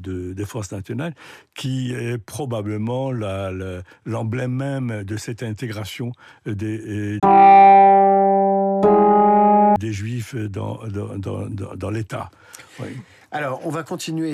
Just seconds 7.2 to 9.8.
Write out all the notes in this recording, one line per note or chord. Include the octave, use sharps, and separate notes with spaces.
G3
G#3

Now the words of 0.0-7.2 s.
de, des Forces nationales, qui est probablement l'emblème même de cette intégration des,